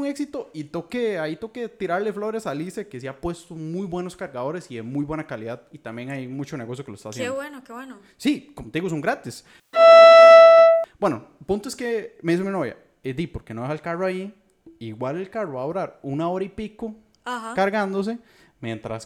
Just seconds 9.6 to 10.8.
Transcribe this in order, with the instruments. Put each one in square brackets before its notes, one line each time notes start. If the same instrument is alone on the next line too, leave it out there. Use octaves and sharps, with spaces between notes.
[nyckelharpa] E5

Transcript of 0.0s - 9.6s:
éxito y toque, ahí toque tirarle flores a Alice, que se ha puesto muy buenos cargadores y de muy buena calidad y también hay mucho negocio que lo está Qué haciendo. bueno, qué bueno. Sí, como te digo, son gratis.